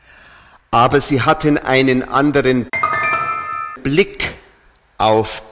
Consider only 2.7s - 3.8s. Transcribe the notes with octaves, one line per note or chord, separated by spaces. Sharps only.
C7
D#6
A6
D7
E6